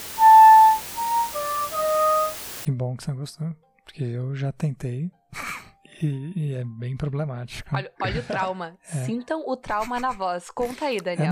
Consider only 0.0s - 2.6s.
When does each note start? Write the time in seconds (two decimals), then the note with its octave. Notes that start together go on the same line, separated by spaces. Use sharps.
0.20 A5
0.96 A#5
1.35 D5
1.73 D#5